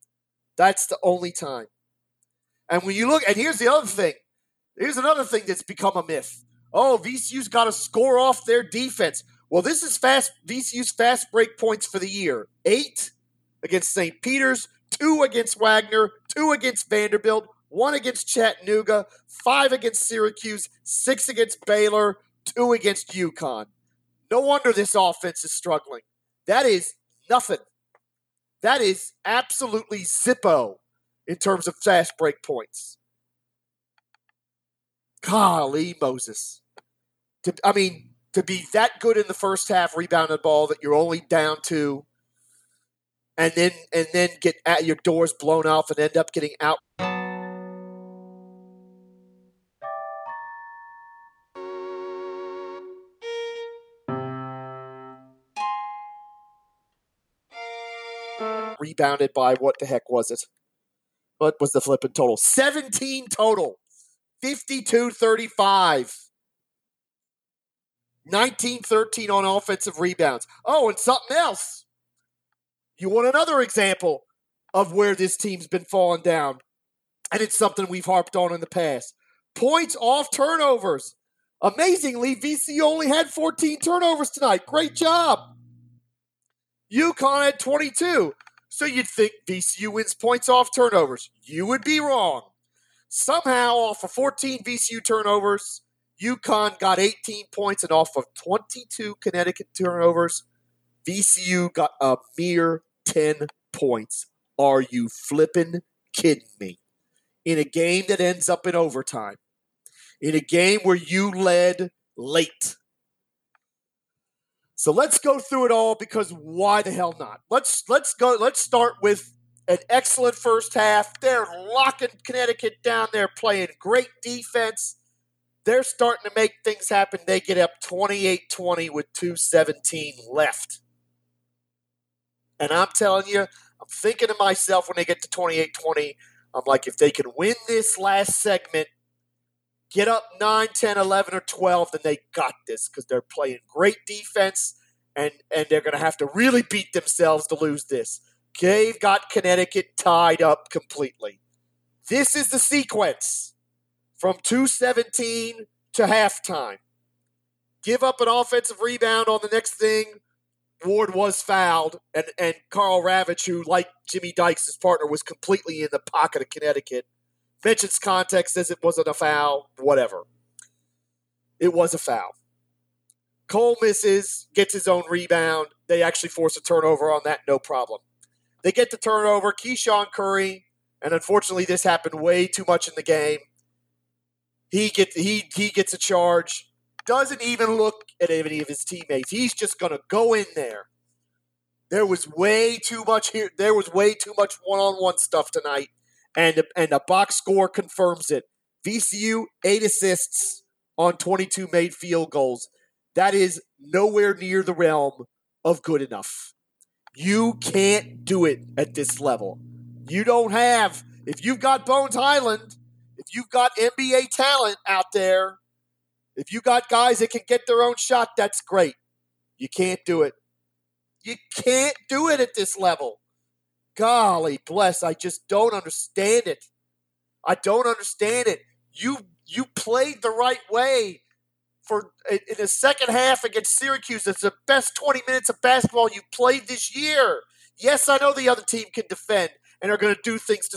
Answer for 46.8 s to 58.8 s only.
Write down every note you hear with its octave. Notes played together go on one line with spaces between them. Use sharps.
F#3 B3 A5
D5 E5 G5 D6 A6
A#5 C#6 A6
C#4 F#4 A#4 C#5
A#4
C3
G#5 A#5 C6
A#4 F5 D6
A3 A4